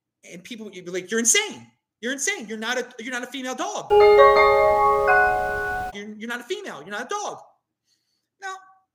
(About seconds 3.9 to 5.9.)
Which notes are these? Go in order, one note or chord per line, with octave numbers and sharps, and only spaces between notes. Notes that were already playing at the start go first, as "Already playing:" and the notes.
Already playing: G#4 G#5
D#5 D#6
C#5 C#6
D#5 D#6
F#5 F#6